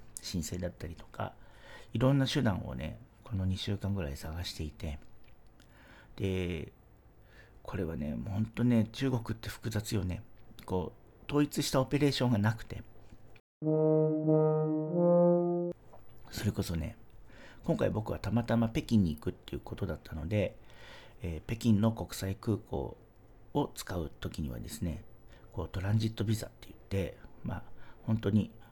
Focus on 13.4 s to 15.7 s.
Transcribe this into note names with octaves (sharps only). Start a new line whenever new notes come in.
D#3
D#3
F3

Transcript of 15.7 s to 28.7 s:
それこそね、今回僕はたまたま北京に行くっていうことだったので、えー、北京の国際空港を使う時にはですね、こうトランジットビザって言って、まあ、本当に